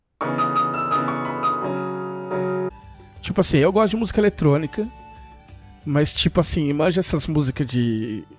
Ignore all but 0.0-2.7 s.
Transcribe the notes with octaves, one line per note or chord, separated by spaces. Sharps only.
C#3 E3 B3 D#4 C#6
D#6
D#6
E6
C#3 E3 B3 D#4 D#6
C#6
B5
D#6
C#3 F#3 C#4
C#3 F#3 C#4